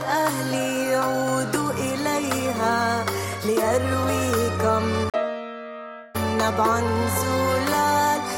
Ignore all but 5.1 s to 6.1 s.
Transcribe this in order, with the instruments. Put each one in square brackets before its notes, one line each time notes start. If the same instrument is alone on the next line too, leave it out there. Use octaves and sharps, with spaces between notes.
[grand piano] A#3 D#5 E5